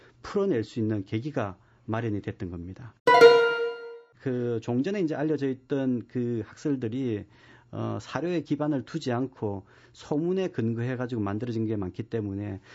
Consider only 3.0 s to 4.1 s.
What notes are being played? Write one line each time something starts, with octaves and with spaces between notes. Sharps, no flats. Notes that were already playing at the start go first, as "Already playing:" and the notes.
B4
F5
A#4